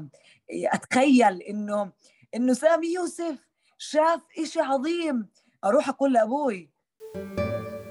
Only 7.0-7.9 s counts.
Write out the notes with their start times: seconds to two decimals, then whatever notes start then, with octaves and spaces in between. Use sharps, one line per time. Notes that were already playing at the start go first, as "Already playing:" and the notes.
Already playing: A4
7.14 G3
7.37 A2 D5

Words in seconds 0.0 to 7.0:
أتخيل إنه إنه سامي يوسف شاف إشي عظيم. أروح أقول لأبوي